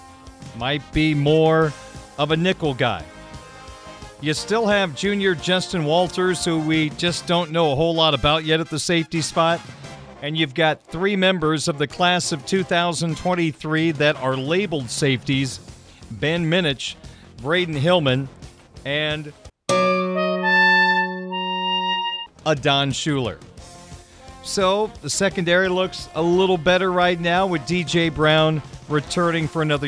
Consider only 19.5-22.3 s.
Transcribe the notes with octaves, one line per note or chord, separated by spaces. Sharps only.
F#3 D6
D#5
A5
A#5